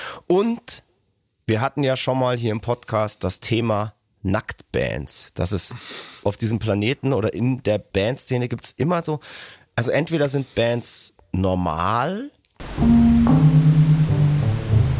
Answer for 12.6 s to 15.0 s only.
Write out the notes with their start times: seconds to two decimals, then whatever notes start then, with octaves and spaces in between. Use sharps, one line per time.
12.78 F1 C#2 C3 A#3
13.29 D3 D#3 C4
14.08 G2 D3
14.42 A2
14.71 D#2 A2 C3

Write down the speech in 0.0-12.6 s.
Und wir hatten ja schon mal hier im Podcast das Thema Nacktbands. Dass es auf diesem Planeten oder in der Bandszene gibt's immer so, also entweder sind Bands normal